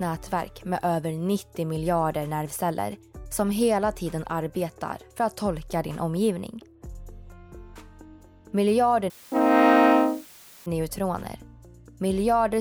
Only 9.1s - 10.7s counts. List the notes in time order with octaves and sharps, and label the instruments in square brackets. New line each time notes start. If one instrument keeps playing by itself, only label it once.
[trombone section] A#3 C4 D#4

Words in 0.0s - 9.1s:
nätverk med över 90 miljarder nervceller som hela tiden arbetar för att tolka din omgivning. Miljarder